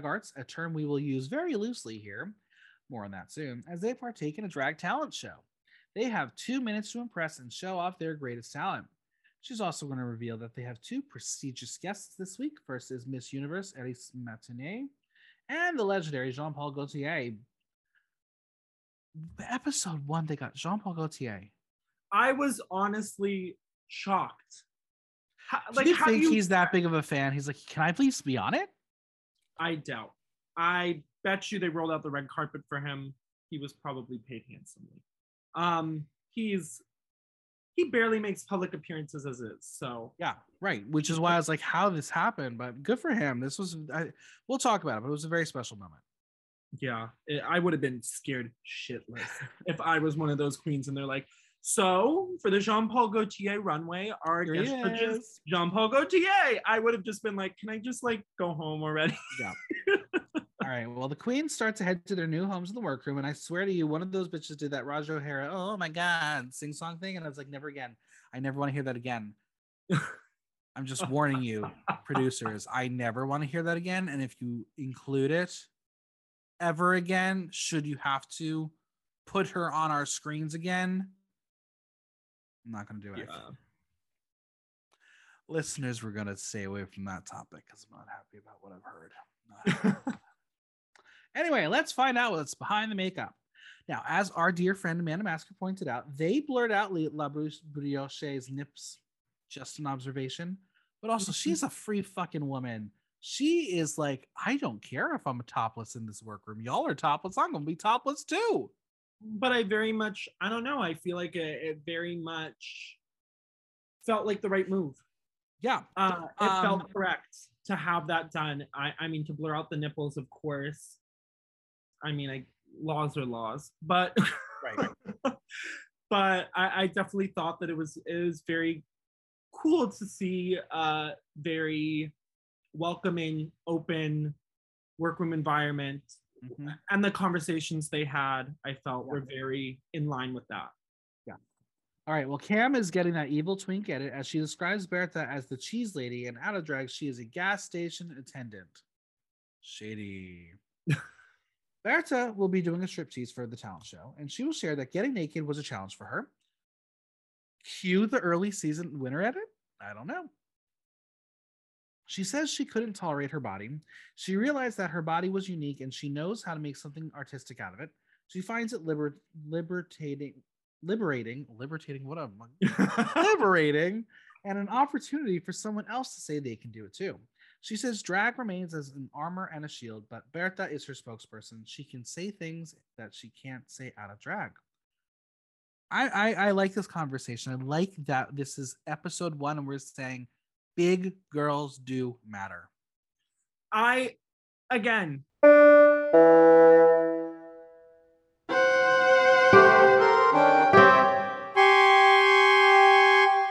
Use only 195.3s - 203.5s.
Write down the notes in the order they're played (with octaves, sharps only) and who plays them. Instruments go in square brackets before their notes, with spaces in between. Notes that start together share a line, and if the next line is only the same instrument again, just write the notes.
[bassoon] D4
E3
[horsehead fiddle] C5 F#5
[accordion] C3 A3 C4 [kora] G4
[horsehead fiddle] A4 [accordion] A#4 C6
[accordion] D#3 C#4 D4 [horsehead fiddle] G5
[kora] C4 G4 [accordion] C#5 E5
[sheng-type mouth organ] G4 G#5 C6 C#6